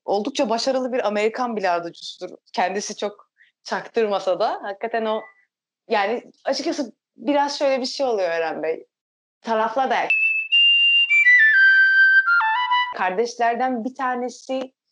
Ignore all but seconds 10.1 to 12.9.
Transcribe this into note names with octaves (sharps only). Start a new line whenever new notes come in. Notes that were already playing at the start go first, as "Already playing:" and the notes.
Already playing: E7
F7
D7
B6
A6
G6
F6
A5
B5
B5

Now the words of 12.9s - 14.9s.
kardeşlerden bir tanesi